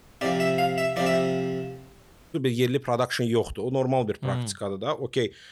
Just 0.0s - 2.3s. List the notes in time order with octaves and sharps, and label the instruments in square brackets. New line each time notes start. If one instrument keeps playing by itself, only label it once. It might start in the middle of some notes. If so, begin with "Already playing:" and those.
[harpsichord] C3 D5
F3
E5
F5
E5
C3 F3 D5
E5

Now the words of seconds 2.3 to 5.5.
da bir yerli production yoxdur. O normal bir praktikadır da. Okay.